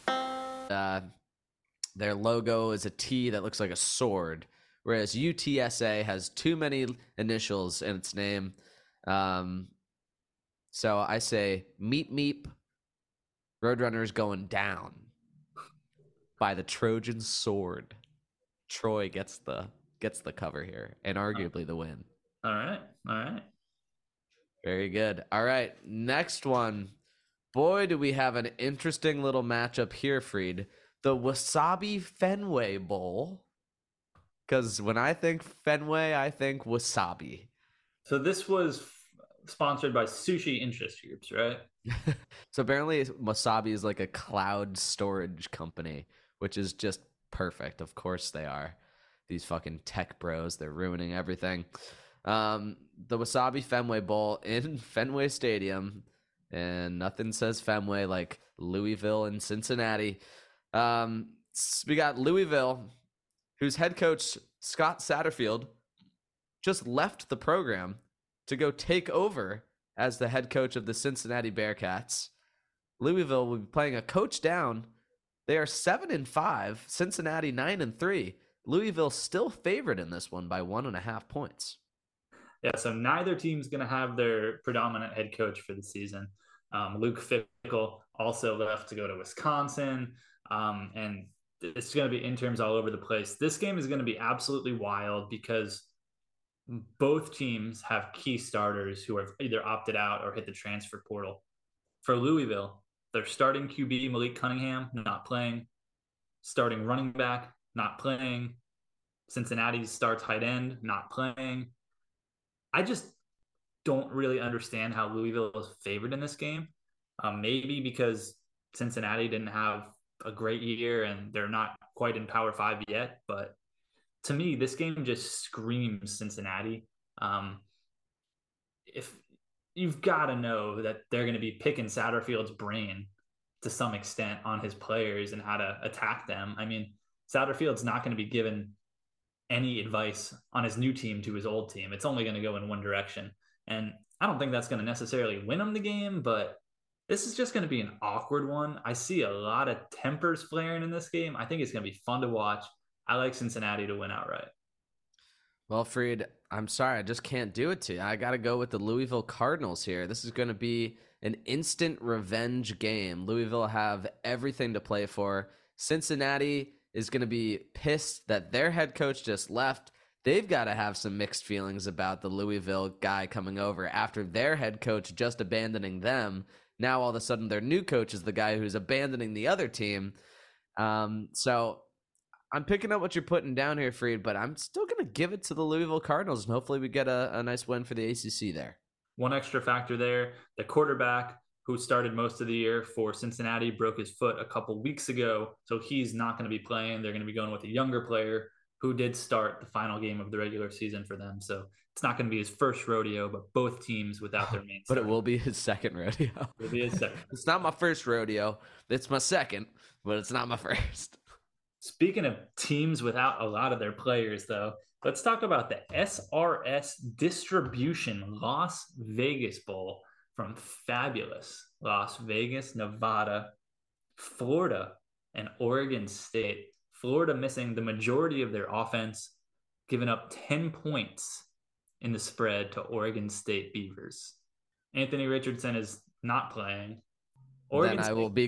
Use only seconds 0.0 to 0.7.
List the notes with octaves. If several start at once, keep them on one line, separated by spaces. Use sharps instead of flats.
C4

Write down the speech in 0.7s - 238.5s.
uh, their logo is a T that looks like a sword, whereas UTSA has too many initials in its name. Um, so I say meep meep. Roadrunners going down by the Trojan sword. Troy gets the gets the cover here and arguably the win. All right. All right. Very good. All right, next one. Boy, do we have an interesting little matchup here, Freed. The Wasabi Fenway Bowl. Because when I think Fenway, I think wasabi. So this was sponsored by Sushi Interest Groups, right? So apparently, Wasabi is like a cloud storage company, which is just perfect. Of course, they are. These fucking tech bros, they're ruining everything. Um, the Wasabi Fenway Bowl in Fenway Stadium, and nothing says Fenway like Louisville and Cincinnati. Um, we got Louisville, whose head coach Scott Satterfield just left the program to go take over as the head coach of the Cincinnati Bearcats. Louisville will be playing a coach down. They are seven and five. Cincinnati nine and three. Louisville still favored in this one by one and a half points. Yeah, so neither team's going to have their predominant head coach for the season. Um, Luke Fickell also left to go to Wisconsin, um, and it's going to be interns all over the place. This game is going to be absolutely wild because both teams have key starters who have either opted out or hit the transfer portal. For Louisville, their starting QB Malik Cunningham not playing, starting running back not playing, Cincinnati's star tight end not playing. I just don't really understand how Louisville is favored in this game. Um, maybe because Cincinnati didn't have a great year and they're not quite in Power Five yet. But to me, this game just screams Cincinnati. Um, if you've got to know that they're going to be picking Satterfield's brain to some extent on his players and how to attack them. I mean, Satterfield's not going to be given any advice on his new team to his old team. It's only going to go in one direction. And I don't think that's going to necessarily win him the game, but this is just going to be an awkward one. I see a lot of tempers flaring in this game. I think it's going to be fun to watch. I like Cincinnati to win outright. Well, Freed, I'm sorry, I just can't do it to you. I got to go with the Louisville Cardinals here. This is going to be an instant revenge game. Louisville have everything to play for. Cincinnati is going to be pissed that their head coach just left. They've got to have some mixed feelings about the Louisville guy coming over after their head coach just abandoning them. Now all of a sudden their new coach is the guy who's abandoning the other team. Um, so I'm picking up what you're putting down here, Freed, but I'm still going to give it to the Louisville Cardinals, and hopefully we get a, a nice win for the ACC there. One extra factor there the quarterback who started most of the year for Cincinnati broke his foot a couple weeks ago. So he's not going to be playing. They're going to be going with a younger player who did start the final game of the regular season for them. So it's not going to be his first rodeo, but both teams without their main But it will be his second rodeo. It'll be his second. It's not my first rodeo. It's my second, but it's not my first. Speaking of teams without a lot of their players, though, let's talk about the SRS Distribution Las Vegas Bowl from fabulous Las Vegas, Nevada, Florida, and Oregon State. Florida missing the majority of their offense, giving up 10 points in the spread to Oregon State Beavers. Anthony Richardson is not playing. Oregon then I State- will be